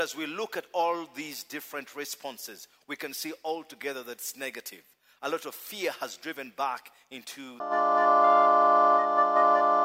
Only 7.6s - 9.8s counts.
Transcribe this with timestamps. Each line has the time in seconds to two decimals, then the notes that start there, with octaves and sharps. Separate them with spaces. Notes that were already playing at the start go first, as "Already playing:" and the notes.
Already playing: G#3 D4 F4
7.72 D5
7.97 D5
8.23 F5
8.98 D#5
9.17 D5
9.36 D#5
9.54 D5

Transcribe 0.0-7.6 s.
as we look at all these different responses, we can see altogether that it's negative a lot of fear has driven back into